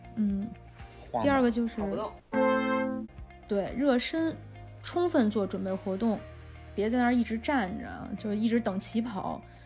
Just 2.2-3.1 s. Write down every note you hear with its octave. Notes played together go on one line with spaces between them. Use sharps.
A2 C4 A4 C5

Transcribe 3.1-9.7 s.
对热身，充分做准备活动，别在那儿一直站着，就一直等起跑。